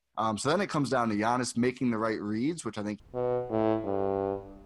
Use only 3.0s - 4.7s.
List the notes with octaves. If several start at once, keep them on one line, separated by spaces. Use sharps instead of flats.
B2
A2
G2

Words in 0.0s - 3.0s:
Um, so then it comes down to Giannis making the right reads, which I think